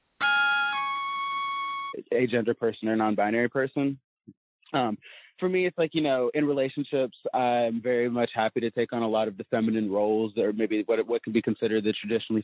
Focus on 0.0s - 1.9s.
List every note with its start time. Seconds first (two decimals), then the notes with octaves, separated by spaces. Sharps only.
0.21 G#5 F6
0.75 C#6